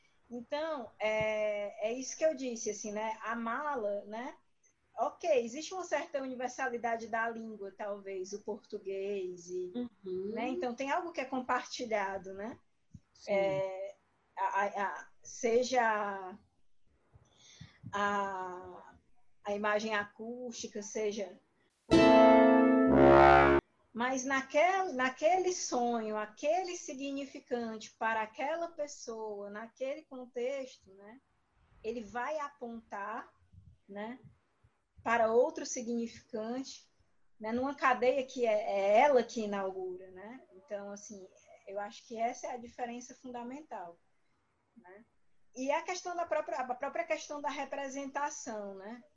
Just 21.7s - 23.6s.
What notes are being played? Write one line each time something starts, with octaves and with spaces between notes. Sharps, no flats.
A#3 C4 E4 A4 E5
C#2